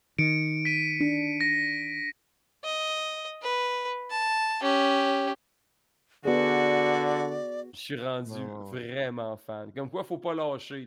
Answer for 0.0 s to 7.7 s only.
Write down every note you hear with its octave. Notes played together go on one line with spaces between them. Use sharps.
D#3 C#7 D7
B6 D#7
D4
A#6
D#5
B4
A5
C#4 G4
D3 B3 F#4 G#4 D5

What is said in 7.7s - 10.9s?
Je suis rendu Oh. vraiment fan. Comme quoi, il ne faut pas lâcher.